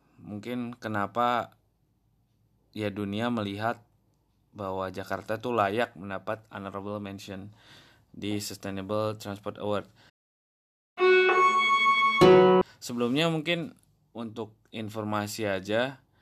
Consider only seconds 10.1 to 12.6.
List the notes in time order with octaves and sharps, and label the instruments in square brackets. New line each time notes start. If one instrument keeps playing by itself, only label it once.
[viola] F#4
C#6
[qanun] F#3 B4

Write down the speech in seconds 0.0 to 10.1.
mungkin kenapa ya dunia melihat bahwa Jakarta tuh layak mendapat honorable mention di Sustainable Transport Award.